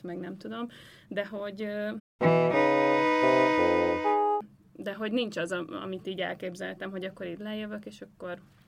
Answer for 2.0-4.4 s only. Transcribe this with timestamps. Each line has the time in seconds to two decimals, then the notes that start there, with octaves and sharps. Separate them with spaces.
2.21 B2 E3
2.53 C#3 D#4 B4
3.22 C3
3.58 F2
4.05 G#4